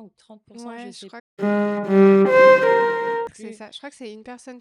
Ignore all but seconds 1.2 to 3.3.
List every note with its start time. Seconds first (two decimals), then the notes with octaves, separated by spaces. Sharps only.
1.41 G#3
1.87 G3
2.29 C5
2.67 A#4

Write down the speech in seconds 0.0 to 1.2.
ou 30%. Ouais, je, crois